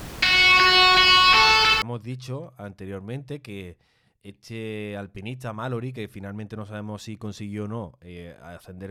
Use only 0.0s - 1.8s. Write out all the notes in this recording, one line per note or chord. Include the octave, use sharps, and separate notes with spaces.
F#4
F#4
F#4
A4
A4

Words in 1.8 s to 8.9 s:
hemos dicho anteriormente que este alpinista Mallory, que finalmente no sabemos si consiguió o no eh, ascender